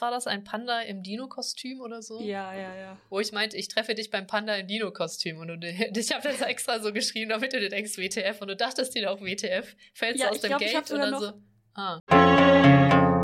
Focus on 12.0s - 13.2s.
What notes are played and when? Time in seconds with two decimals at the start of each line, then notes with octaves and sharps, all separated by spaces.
12.11 F2 C#4 C#5
12.38 F2
12.64 C#3
12.91 F2